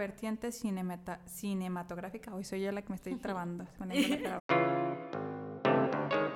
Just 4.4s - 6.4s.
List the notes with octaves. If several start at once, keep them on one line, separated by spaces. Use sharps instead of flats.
C#3 E3 F4
G#1
C#2 G2 C3 E3 A3
D2
D#3 G#3 C#5